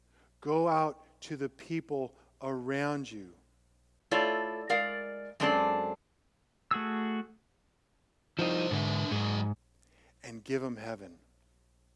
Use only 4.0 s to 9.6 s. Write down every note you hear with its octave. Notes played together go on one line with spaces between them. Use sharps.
A3 E4 F4 A4 C#5 D5
G#3 A#4 D5 F5
F#2 G#3 C4 D4 A4 D5
A3 F#4 G#4 E6
F3 D#4 E4 G4 C5
G#2 D3 D4 B4 E5
G#2 F#3 G#4